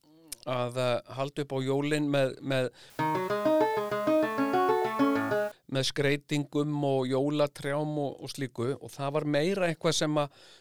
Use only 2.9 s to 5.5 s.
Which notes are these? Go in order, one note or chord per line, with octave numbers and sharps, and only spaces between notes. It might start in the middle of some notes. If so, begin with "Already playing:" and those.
D#3
F#3
G#3
D#4
A4
G#3
G#3
D#4
A3
C#4
F#4
A4
A3
C#4
A2
G#3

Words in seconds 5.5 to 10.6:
með skreitingum og jólatrjám og, og slíku. Og það var meira eitthvað sem að